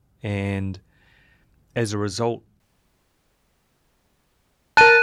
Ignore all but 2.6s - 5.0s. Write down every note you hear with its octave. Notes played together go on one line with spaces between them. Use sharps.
A#4 A5 F#6 D#7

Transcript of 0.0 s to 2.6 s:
and as a result,